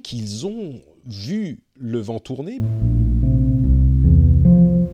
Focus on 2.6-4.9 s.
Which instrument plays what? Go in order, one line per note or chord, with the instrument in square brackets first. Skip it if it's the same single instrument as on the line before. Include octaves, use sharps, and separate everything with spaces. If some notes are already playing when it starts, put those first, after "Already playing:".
Already playing: [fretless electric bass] A2
A#1
C3
C2
E2
F3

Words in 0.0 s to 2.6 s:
qu'ils ont vu le vent tourner